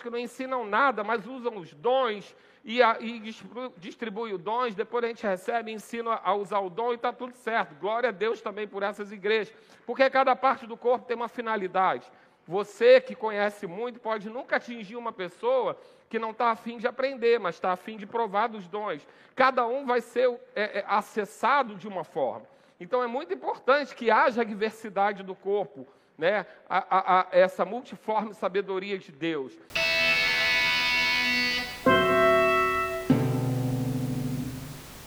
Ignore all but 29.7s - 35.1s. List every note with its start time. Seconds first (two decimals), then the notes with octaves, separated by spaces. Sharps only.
29.76 B3 E5
31.86 D1 C4 F#4 C5 E5
33.10 D1 B2 D3 C4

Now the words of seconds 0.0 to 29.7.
que não ensinam nada, mas usam os dons e, a, e distribui os dons, depois a gente recebe, ensina a usar o dom e está tudo certo. Glória a Deus também por essas igrejas, porque cada parte do corpo tem uma finalidade. Você que conhece muito pode nunca atingir uma pessoa que não está afim de aprender, mas está afim de provar dos dons. Cada um vai ser é, é, acessado de uma forma. Então é muito importante que haja diversidade do corpo, né? A, a, a, essa multiforme sabedoria de Deus.